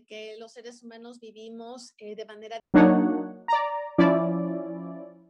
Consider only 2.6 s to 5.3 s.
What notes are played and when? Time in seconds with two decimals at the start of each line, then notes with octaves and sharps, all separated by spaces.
2.74 F#3 A#3 D4 D#4 C#5 F#5
3.48 D5 A#5
3.98 F3 C#4 E4 D5